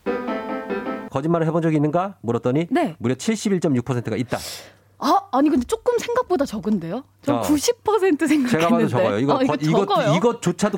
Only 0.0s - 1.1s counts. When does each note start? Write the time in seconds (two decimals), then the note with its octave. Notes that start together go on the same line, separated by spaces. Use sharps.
0.06 G3 B3
0.27 A3 C4
0.49 A3 C4
0.70 G3 B3
0.86 A3 C4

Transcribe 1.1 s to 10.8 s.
거짓말을 해본 적이 있는가? 물었더니 네. 무려 71.6%가 있다. 아, 아니 근데 조금 생각보다 적은데요? 저 어. 90% 생각했는데. 제가 봐도 적어요. 이거 어, 이거 거, 적어요? 이것조차도